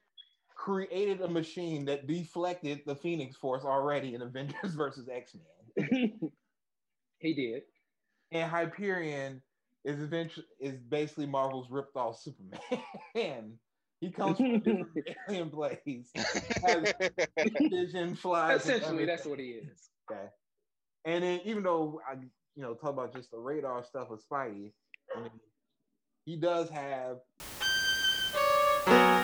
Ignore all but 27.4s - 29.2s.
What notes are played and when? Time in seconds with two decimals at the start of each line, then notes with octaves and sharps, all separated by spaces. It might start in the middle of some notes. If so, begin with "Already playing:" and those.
27.61 G6
28.35 C#5 D5
28.87 F#3 B3 A#4 G#5